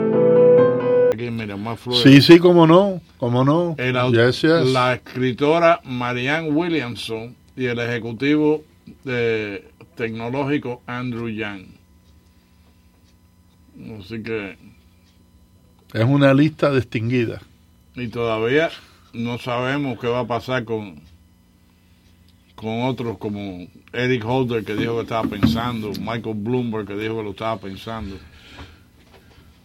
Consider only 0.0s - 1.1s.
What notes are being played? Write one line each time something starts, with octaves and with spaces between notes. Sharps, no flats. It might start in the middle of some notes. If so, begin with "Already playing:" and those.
Already playing: C3 E3 A3 A4
C3 E3 B3 B4
B3 B4
B2 C4 C5
B3 B4